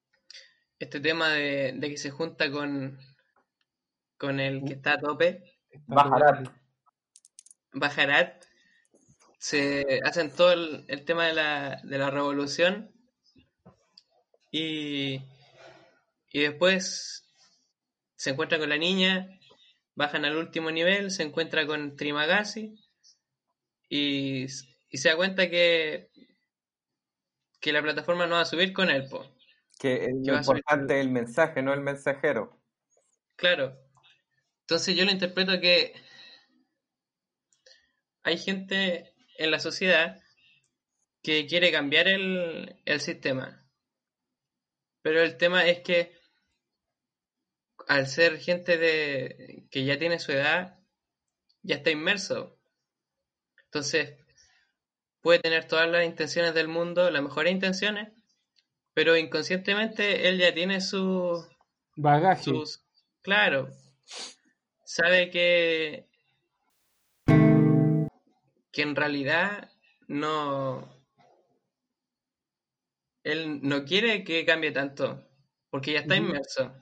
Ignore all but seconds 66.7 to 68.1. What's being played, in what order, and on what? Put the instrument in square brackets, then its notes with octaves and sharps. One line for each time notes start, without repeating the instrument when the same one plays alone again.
[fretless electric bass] C3 [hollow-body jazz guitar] D#3 A3